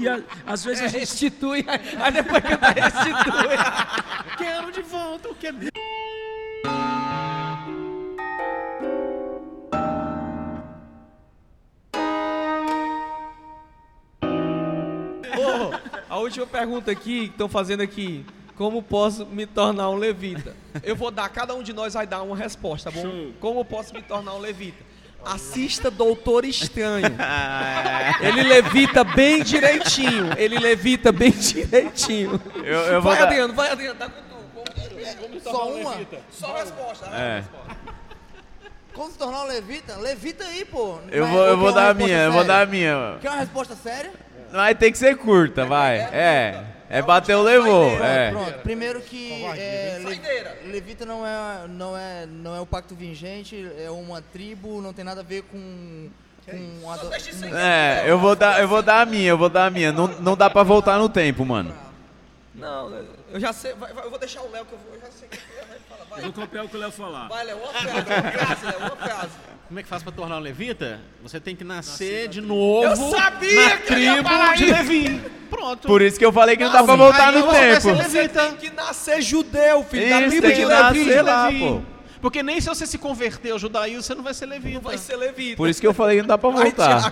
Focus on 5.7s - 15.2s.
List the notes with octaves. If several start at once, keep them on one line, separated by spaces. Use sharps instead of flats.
A4 F7
C#3 B3 A5 D#6
D#3 C#4
D#4 F#4
G5 A5 D#6 A#6
E4 A#4 C5 F5 G5 G#5
C4 D#4 E4 G4 C5 C#5
F#1 E2 D4 D#5 G5 E6
D#4 G#4 B4
A#4 A#5
E3 C4 D#4 F#4 D5